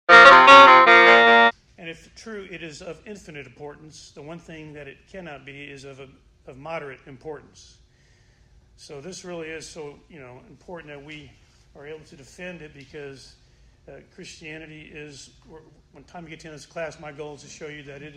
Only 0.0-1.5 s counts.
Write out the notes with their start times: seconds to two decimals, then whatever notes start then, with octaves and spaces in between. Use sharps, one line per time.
0.10 F3 A#3
0.25 C#4
0.29 C3 C4
0.48 C3 C#4
0.67 F3 C4
0.86 F3 A#3
1.05 A#2
1.24 A#2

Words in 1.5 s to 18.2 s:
and if true, it is of infinite importance. The one thing that it cannot be is of, a, of moderate importance. So this really is so you know important that we are able to defend it because uh, Christianity is. When time we get to this class, my goal is to show you that it